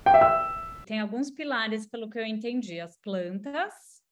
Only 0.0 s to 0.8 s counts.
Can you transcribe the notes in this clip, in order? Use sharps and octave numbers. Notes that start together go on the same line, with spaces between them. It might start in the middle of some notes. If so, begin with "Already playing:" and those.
G5
E5
E6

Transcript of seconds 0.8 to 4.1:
tem alguns pilares, pelo que eu entendi: as plantas,